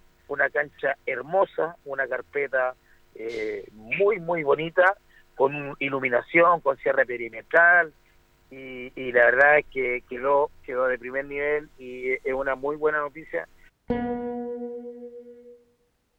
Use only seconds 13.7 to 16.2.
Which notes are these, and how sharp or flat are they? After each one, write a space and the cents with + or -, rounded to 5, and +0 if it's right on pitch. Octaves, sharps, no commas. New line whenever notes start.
B3 -40